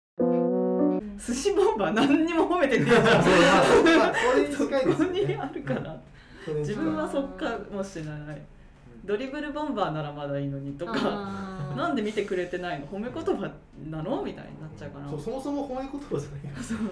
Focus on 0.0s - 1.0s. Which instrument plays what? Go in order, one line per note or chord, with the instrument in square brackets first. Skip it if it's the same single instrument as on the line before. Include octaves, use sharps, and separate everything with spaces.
[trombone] F3 [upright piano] B3
[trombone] F#3
[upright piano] D4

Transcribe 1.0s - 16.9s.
寿司ボンバー何にも褒めてねえじゃんまあそれに近いですそこにあるから。それに近い。自分はそっかもしれない。ドリブルボンバーならまだいいのにとかなんで見てくれてないの？褒め言葉なの？みたいになっちゃうからそうそもそも褒め言葉じゃないから。